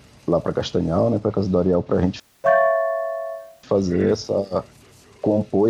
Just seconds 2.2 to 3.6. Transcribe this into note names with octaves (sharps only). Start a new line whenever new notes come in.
C#5 E5 F5 C#6 G6 A6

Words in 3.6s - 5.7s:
fazer essa compor